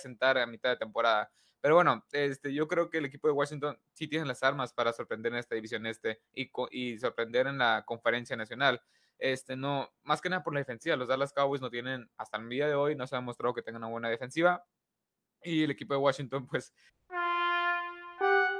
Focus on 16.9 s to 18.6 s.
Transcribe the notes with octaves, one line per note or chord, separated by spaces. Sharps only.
F4
G4 F#5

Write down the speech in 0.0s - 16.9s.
sentar a mitad de temporada. Pero bueno, este, yo creo que el equipo de Washington sí tiene las armas para sorprender en esta división este y, y sorprender en la conferencia nacional. Este, no, más que nada por la defensiva. Los Dallas Cowboys no tienen, hasta el día de hoy, no se ha demostrado que tengan una buena defensiva. Y el equipo de Washington, pues,